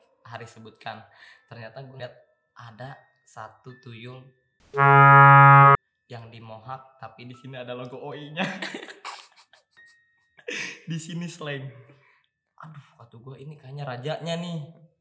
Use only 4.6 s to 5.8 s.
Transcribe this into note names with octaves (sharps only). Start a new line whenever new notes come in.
C#3